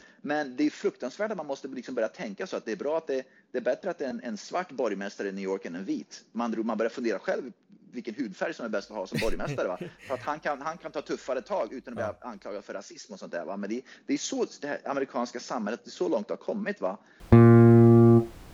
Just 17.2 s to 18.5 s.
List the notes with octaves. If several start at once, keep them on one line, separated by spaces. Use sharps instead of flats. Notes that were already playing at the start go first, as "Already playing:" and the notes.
A#2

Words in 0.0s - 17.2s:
Men det är fruktansvärt att man måste liksom börja tänka så att det är bra att det, det är bättre att det är en, en svart borgmästare i New York än en vit. Man, man börjar fundera själv vilken hudfärg som är bäst att ha som borgmästare. Va? För att han kan, han kan ta tuffare tag utan att bli anklagad för rasism och sånt där. Va? Men det, det är så det amerikanska samhället, det är så långt det har kommit. Va?